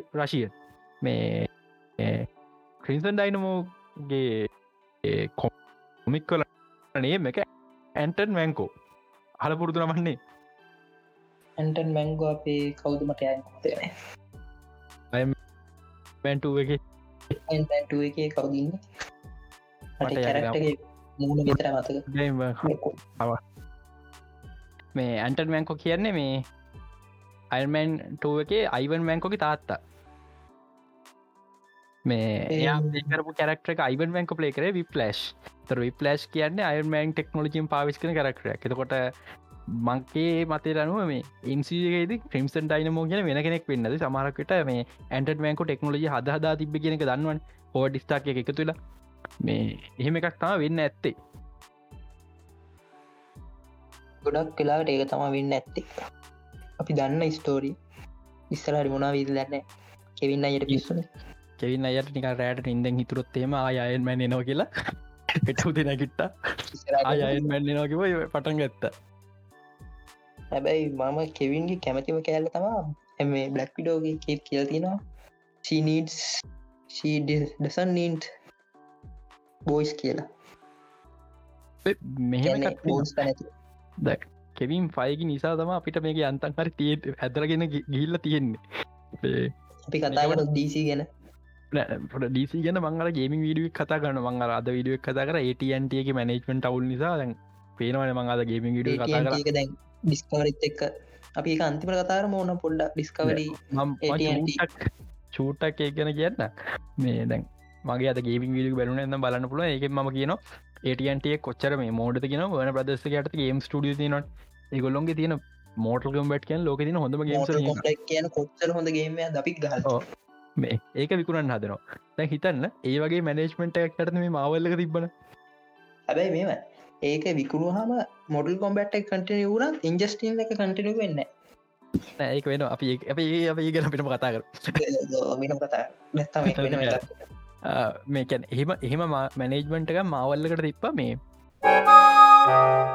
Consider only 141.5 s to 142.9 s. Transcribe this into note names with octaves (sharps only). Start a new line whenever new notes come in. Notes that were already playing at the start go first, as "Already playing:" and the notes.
C2 A2 G3 C#5 G5 G#5
C#4 G#5 D#6
D2 C3 G4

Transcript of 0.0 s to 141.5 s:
රශිය. මේ ක්‍රීන්සන් ඩයිනමෝගේ කොමික් කල නේ එක ඇන්ටන් මැංකෝ හල පුරුදු නමන්නේ ඇන්ටන් මැංගෝ අපේ කවුදුමට යන පැන්ටුව එක. ඇන්ටුව එක කවුදන්න මූුණ විතර මතක මේ ඇන්ටන් මැංකෝ කියන්නේ මේ අයිමන් ටුව එක අයිවන් මැංකෝකි තාත්තා. මේ එයා කරපු කැරක්ටර අයිවන් මැංක පලේ කර විපලස්් තර විපලස්් කියන්න අයමන් ටෙක්නෝලජින් පාවිස් කන කරක්ටර එතකොට මංකේ මතේ රනුව මේ ඉන්සිේද ක්‍රිම්සන් ඩයිනමෝ කියන වෙන කෙනෙක් වෙන්නද සමහරකට මේ ඇන්ට මෑන්කෝ ටෙක්නෝලජි හදහදා තිබ කියෙනෙක දන්වන් හෝ ඩිස්ටාක් එක තුළ මේ එහෙම එකක් තම වෙන්න ඇත්තේ ගොඩක් කලාට ඒක තම වෙන්න ඇත්තේ අපි දන්න ස්තෝරී ඉස්සරහරි මොනා වීද දන්න කෙවින්න අයට පිස්සුන. කෙවින්න අයට නික රෑට ඉඳෙන් හිතුරොත්තේම ආයන්මැන් එනවා කියලා. එටු දෙනකිට්ට ආයන්මැන් එනවාකිව පටන් ගත්ත. හැබැයි මම කෙවින්ගේ කැමතිම කෑල්ල තමා එම බ්ලක් විඩෝගේ කේත් කියල තියෙනවා. සීනීඩස් ඩසන් නීන්ට බෝයිස් කියලා. මෙහෙම බෝස් පැනැති දැක් කෙවින් ෆයිගි නිසා තම අපිට මේක අන්තන් හරි තිය ඇදරගෙන ගිල්ල තියෙන්නේ. අපි කතාකට දීසි ගැන. ඩීසි ගැන මංගල ගේමින් වීඩුවක් කතා කරන මංගල අද විඩුවක් කතා කර ඒටන්ටගේ මනේජමෙන්ට අවුල් නිසා දැන් පේනවන මං අද ගේමින් විඩිය කතා දැන් ඩිස්කවරිත් එක්ක. අපි අන්තිම කතාර මෝන පොඩ්ඩ ඩිස්කවරී. චූටක් ඒ ගැන කියන්න. මේ දැන් මගේ අද ගේමින් විඩිය බැලුන එන්න බලන්න පුල එක ම කියන ඒටන්ටේ කොච්චර මේ මෝඩ කියන වන ප්‍රදස්සකට ගේම් ටිය න ඒගොල්ලොන්ගේ තියෙන මෝටල් කම්බට් කියෙන් ලෝක තින හොඳම කියන කොච්චර හොඳ ගේම දපික් ගහ මේ ඒක විකුණන් හදනවා. දැ හිතන්න ඒ වගේ මැනේජ්මෙන්ට් එකකට මේ මවල්ලක තිබන හැබැයි මේම ඒක විකුණු හම මොඩල් කොම්බට් කටිය වුණත් ඉන්ජස්ටීන් එක කටිනු වෙන්න ඒක වෙන අපි අප ඒ අප ඒ ගැන පිටම කතා කර වෙන කතා මේකැන් එහෙම එහෙම මැනේජ්මන්ට් එක මවල්ලකට තිප්ප මේ